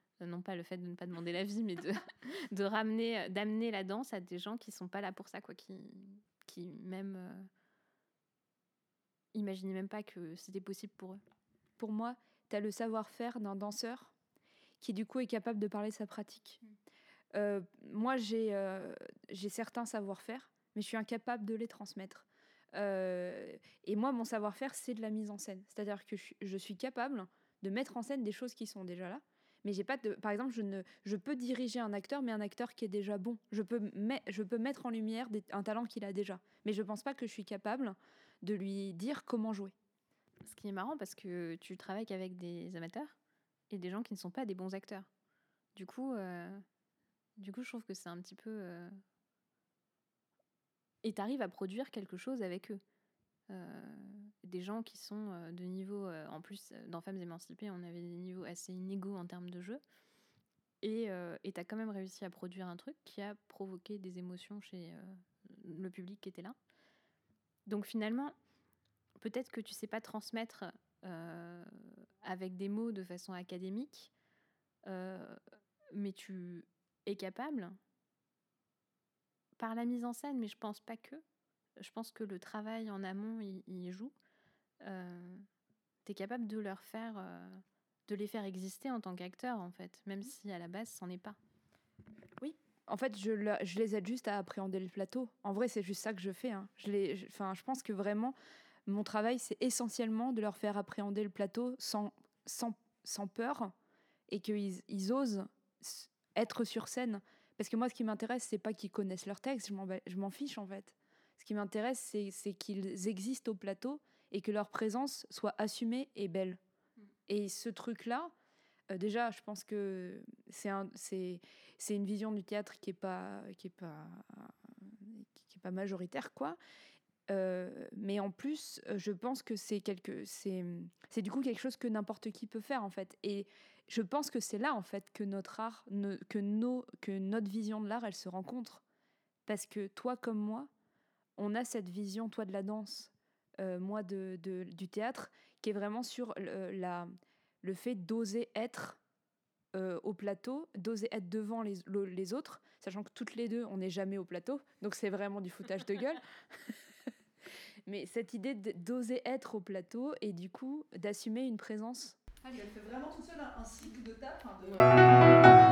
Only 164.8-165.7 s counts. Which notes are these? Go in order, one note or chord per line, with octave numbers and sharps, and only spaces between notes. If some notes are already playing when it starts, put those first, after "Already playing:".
Already playing: B2 E5
B2
F#4
B2
E4
B2
A2 F#4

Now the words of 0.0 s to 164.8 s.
Euh, Non pas le fait de ne pas demander l'avis, mais de, de ramener, d'amener la danse à des gens qui sont pas là pour ça, quoi. Qui, qui même euh, même pas que c'était possible pour eux. Pour moi, tu as le savoir-faire d'un danseur qui, du coup, est capable de parler de sa pratique. Euh, moi, j'ai euh, j'ai certains savoir-faire, mais je suis incapable de les transmettre. Euh, et moi, mon savoir-faire, c'est de la mise en scène. C'est-à-dire que je, suis- capable de mettre en scène des choses qui sont déjà là. Mais j'ai pas de. Par exemple, je, ne, je peux diriger un acteur, mais un acteur qui est déjà bon. Je peux, met- je peux mettre en lumière des- un talent qu'il a déjà. Mais je pense pas que je suis capable de lui dire comment jouer. Ce qui est marrant parce que tu travailles qu'avec des amateurs et des gens qui ne sont pas des bons acteurs. Du coup, euh, du coup je trouve que c'est un petit peu. euh, Et tu arrives à produire quelque chose avec eux. Euh, des gens qui sont euh, de niveau. euh, en plus, euh, dans Femmes émancipées, on avait des niveaux assez inégaux en termes de jeu. Et tu as quand même réussi à produire un truc qui a provoqué des émotions chez euh, le public qui était là. Donc finalement, peut-être que tu sais pas transmettre euh, avec des mots de façon académique, euh, mais tu es capable par la mise en scène, mais je pense pas que. Je pense que le travail en amont, il, il joue. tu es capable de leur faire, euh, de les faire exister en tant qu'acteurs, en fait, même si à la base, c'en est pas. En fait, je, le- je les aide juste à appréhender le plateau. En vrai, c'est juste ça que je fais. hein. Je, les, je- je pense que vraiment, mon travail, c'est essentiellement de leur faire appréhender le plateau sans, sans, sans peur et qu'ils ils osent être sur scène. Parce que moi, ce qui m'intéresse, c'est pas qu'ils connaissent leur texte, je m'en fiche en fait. Ce qui m'intéresse, c'est qu'ils existent au plateau et que leur présence soit assumée et belle. Et ce truc-là, euh, déjà, je pense que c'est un, une vision du théâtre qui est pas, qui est pas, qui est pas majoritaire, quoi. Euh, mais en plus, euh, je pense que c'est quelque, c'est, c'est du coup quelque chose que n'importe qui peut faire en fait. Et je pense que c'est là en fait que notre art, que nos, que notre vision de l'art, elle se rencontre. Parce que toi comme moi, on a cette vision, toi de la danse, euh, moi de, de- du théâtre, qui est vraiment sur le, la, le fait d'oser être au plateau, d'oser être devant les, le- les autres, sachant que toutes les deux, on n'est jamais au plateau, donc c'est vraiment du foutage de gueule. Mais cette idée d'oser être au plateau et du coup d'assumer une présence. Allez, elle fait vraiment toute seule un, un cycle de ta, enfin de Ouais.